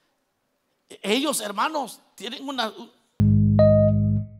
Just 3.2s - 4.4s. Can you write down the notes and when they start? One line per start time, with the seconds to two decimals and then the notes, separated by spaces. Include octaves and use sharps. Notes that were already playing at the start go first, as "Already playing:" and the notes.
Already playing: A#1 G#2 D#3 G#3
3.59 D#5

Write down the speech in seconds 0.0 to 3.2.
ellos hermanos tienen una,